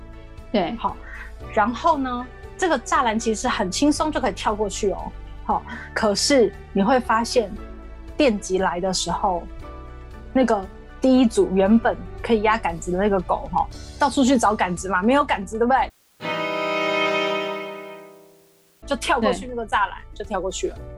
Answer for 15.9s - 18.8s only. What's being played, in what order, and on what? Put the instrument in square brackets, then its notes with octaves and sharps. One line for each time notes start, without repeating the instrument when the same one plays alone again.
[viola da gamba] E3 G3 D#4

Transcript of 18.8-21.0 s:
就跳过去那个栅栏，就跳过去了。